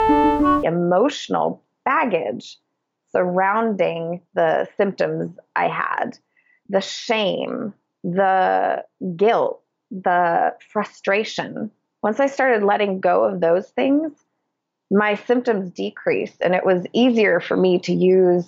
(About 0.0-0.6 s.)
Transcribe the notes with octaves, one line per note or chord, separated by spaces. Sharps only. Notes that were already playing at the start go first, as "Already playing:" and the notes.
Already playing: A4
D4
D4
D4 F#4